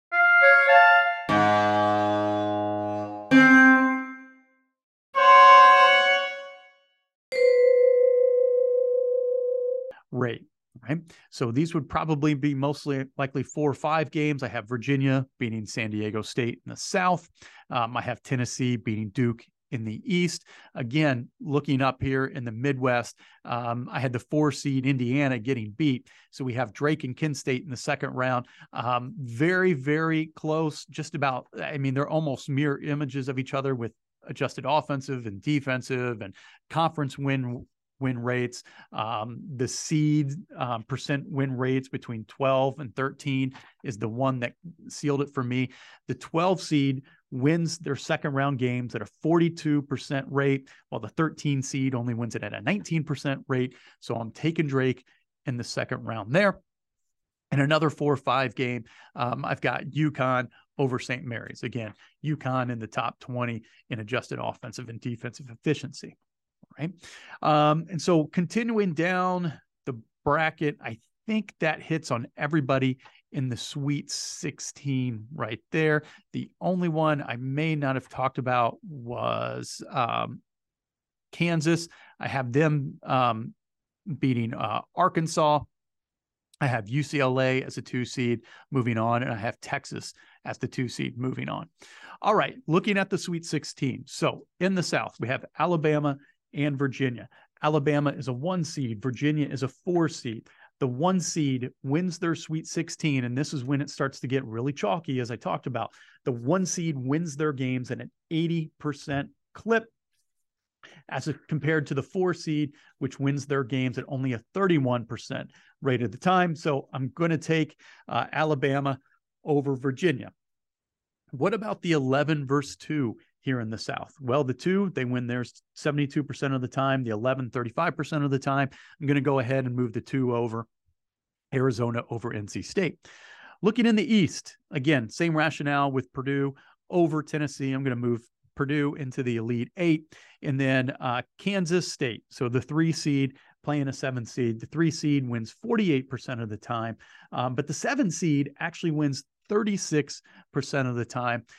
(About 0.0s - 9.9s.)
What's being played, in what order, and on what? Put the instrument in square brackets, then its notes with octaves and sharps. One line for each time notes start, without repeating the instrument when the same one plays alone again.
[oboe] F5
[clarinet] C#5
[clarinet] F5 [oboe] A5
[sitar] G#2
C4
[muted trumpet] C5 [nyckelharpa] C#5 F#5
[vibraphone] B4 C5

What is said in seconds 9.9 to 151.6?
rate right? So these would probably be mostly likely four or five games. I have Virginia beating San Diego State in the South. Um, I have Tennessee beating Duke in the East. Again, looking up here in the Midwest, um, I had the four seed Indiana getting beat. So we have Drake and Kent State in the second round. Um, very, very close, just about, I mean, they're almost mirror images of each other with adjusted offensive and defensive and conference win win rates. Um, the seed um, percent win rates between 12 and 13 is the one that sealed it for me. The 12 seed wins their second round games at a 42% rate, while the 13 seed only wins it at a 19% rate. So I'm taking Drake in the second round there. And another four or five game, um, I've got UConn over St. Mary's. Again, UConn in the top 20 in adjusted offensive and defensive efficiency right? Um, and so continuing down the bracket, I think that hits on everybody in the Sweet 16 right there. The only one I may not have talked about was um, Kansas. I have them um, beating uh, Arkansas. I have UCLA as a two seed moving on, and I have Texas as the two seed moving on. All right, looking at the Sweet 16. So in the South, we have Alabama and Virginia. Alabama is a one seed, Virginia is a four seed. The one seed wins their Sweet 16, and this is when it starts to get really chalky, as I talked about. The one seed wins their games at an 80% clip, as compared to the four seed, which wins their games at only a 31% rate at the time. So I'm going to take uh, Alabama over Virginia. What about the 11 verse 2 here in the South? Well, the two, they win theirs 72% of the time, the 11, 35% of the time. I'm going to go ahead and move the two over Arizona over NC State. Looking in the East, again, same rationale with Purdue over Tennessee. I'm going to move Purdue into the Elite Eight. And then uh, Kansas State. So the three seed playing a seven seed. The three seed wins 48% of the time, um, but the seven seed actually wins 36% of the time.